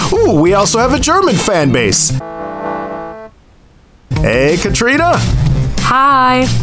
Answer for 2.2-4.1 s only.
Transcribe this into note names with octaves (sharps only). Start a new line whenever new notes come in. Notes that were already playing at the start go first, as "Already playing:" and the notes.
Already playing: E3 A3
G2
E3
E3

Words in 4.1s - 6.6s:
Hey, Katrina. Hi!